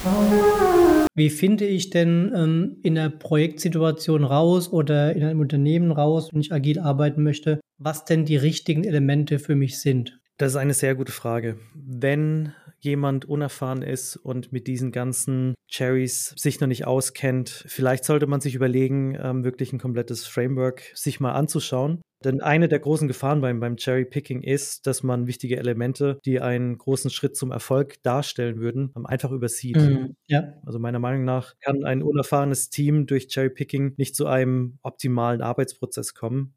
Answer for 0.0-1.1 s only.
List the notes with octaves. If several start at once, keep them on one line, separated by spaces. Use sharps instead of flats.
F#3
G#3
G#4
G#4
G#4
F#4
F4
D#4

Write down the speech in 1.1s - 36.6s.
Wie finde ich denn ähm, in der Projektsituation raus oder in einem Unternehmen raus, wenn ich agil arbeiten möchte, was denn die richtigen Elemente für mich sind? Das ist eine sehr gute Frage. Wenn jemand unerfahren ist und mit diesen ganzen Cherries sich noch nicht auskennt, vielleicht sollte man sich überlegen, ähm, wirklich ein komplettes Framework sich mal anzuschauen. Denn eine der großen Gefahren beim, beim Cherry Picking ist, dass man wichtige Elemente, die einen großen Schritt zum Erfolg darstellen würden, einfach übersieht. Mhm, ja. Also meiner Meinung nach kann ein unerfahrenes Team durch Cherry Picking nicht zu einem optimalen Arbeitsprozess kommen.